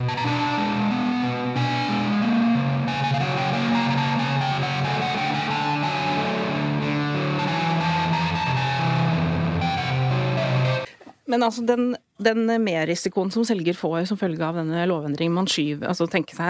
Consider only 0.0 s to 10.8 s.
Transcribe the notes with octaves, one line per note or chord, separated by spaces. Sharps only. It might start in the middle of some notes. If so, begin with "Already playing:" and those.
Already playing: B2
A5
A#5
D4 A5
G#3
B3
B2
D4 G#5
G#3
A#3
C#3
C#3 G#5
G#5
F5
F#3 F#5
G5
A#3 G#5
A#5
C#3 A#5
A5
C#3 G#5
G5
F#3
F#5
A3 G#5
F#5
D3 G5
G#5
D3 A5
F#3 G#5
A3
D3
D3
F#3
A5
E3 G#5
F2 A5
F2 A#5
A5
C3
G#5
E3
F2
F2
G5
C3 F#5
F#3
E5
C3 D#5
C5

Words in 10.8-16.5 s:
Men altså den, den merrisikoen som selger får som følge av denne lovendringen, man skyver Altså tenke seg